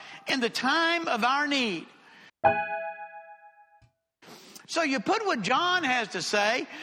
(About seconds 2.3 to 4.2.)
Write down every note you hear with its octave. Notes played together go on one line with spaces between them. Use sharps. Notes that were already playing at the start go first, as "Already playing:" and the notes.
E5 G#5 F#6